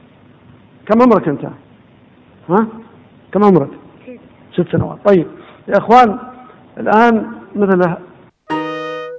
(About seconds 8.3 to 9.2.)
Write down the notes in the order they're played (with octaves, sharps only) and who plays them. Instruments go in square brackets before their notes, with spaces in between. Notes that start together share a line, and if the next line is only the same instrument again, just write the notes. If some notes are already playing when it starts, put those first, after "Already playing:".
[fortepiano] D#3 A#5 [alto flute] B4 [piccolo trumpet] D#5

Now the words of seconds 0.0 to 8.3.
كم عمرك أنت؟ ها؟ كم عمرك؟ ست سنوات. طيب يا إخوان الآن مثل